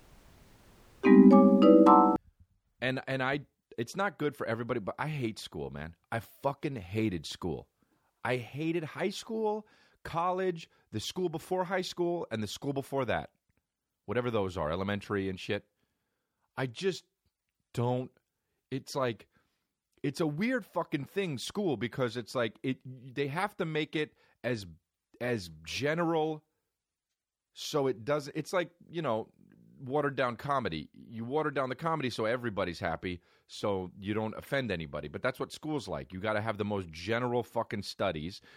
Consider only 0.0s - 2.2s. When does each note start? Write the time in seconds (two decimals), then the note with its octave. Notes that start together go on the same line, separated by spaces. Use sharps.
1.03 G3 G#3 B3 C4 D#4 G4
1.31 C#5 G#5 D6
1.62 D#4 E4 B4 D5
1.86 F#5 A5 A#5 C6 D6 E6